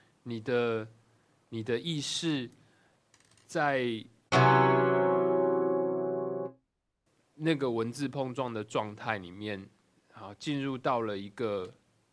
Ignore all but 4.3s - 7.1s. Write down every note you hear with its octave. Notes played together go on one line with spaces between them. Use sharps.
C3 E3 F#3 C#4